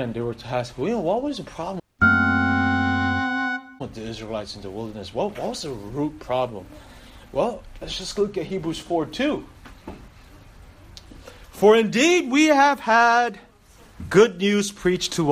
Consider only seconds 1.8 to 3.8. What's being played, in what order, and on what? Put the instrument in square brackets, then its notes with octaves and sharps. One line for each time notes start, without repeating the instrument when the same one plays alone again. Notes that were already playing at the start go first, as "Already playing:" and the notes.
[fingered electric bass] F#2 A3 A#3 [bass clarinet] C4 [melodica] F#5 [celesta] F6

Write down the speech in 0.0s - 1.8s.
and they were to ask, well, what was the problem